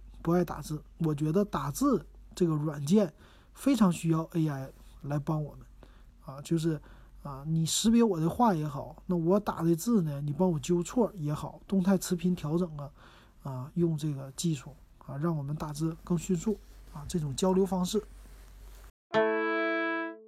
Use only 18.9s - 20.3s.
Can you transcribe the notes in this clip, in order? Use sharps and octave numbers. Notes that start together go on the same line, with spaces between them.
A3 E4